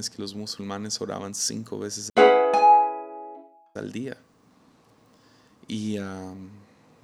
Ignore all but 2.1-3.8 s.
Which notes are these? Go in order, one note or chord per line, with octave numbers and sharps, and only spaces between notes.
C#4 E4 G#4 B4 F#5
G#5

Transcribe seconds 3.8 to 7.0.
al día. Y